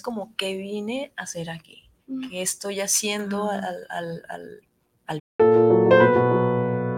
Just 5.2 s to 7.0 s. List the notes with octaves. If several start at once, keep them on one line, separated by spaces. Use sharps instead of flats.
A#2 A4
A#2
F#3
F#3
C5
B2 B4
B2
F#3